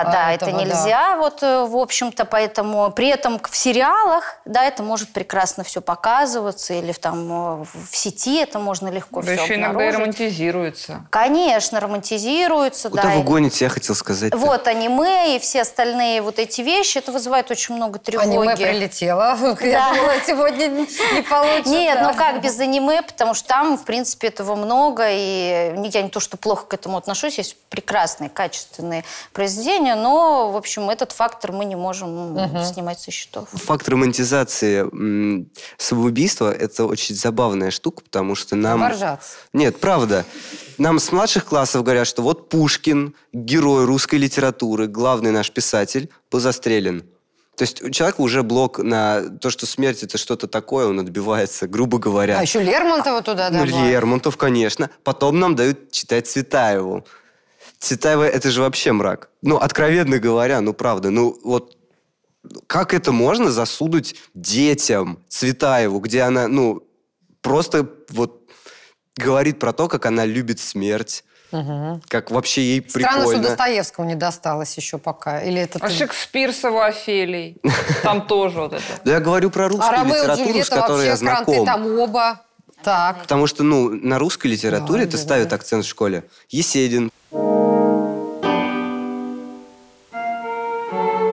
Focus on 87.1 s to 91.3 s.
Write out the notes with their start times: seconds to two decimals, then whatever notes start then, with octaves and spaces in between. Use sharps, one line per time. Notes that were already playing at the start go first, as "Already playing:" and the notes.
87.33 D3 G#3 A#3 D#4 A4 A#4
88.43 B3 D4 G4
90.12 A#3 F5
90.43 A#4
90.89 F#3 A4